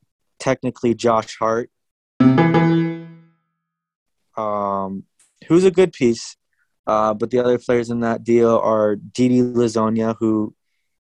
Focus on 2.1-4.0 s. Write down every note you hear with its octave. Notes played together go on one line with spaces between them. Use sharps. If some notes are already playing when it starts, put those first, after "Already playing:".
C3
E3
E3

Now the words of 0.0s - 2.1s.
technically Josh Hart,